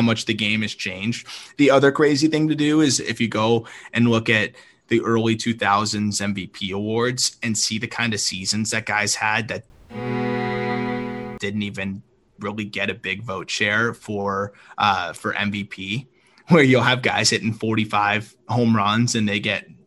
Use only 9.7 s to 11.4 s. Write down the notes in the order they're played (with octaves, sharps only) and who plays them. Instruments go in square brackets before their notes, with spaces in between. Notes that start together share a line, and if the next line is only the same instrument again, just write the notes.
[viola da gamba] B2 G#3 B3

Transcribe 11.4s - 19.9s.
didn't even really get a big vote share for uh, for MVP, where you'll have guys hitting 45 home runs and they get